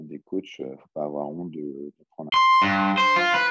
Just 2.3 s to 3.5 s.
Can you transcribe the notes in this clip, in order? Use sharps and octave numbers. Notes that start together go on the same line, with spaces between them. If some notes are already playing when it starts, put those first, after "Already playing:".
C6
G2
C5
F4
B4